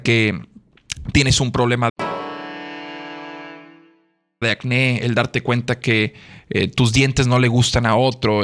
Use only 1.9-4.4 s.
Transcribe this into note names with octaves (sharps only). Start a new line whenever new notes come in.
D3 E3 F#3 G#3 C#4 E4 A#4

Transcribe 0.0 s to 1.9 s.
que tienes un problema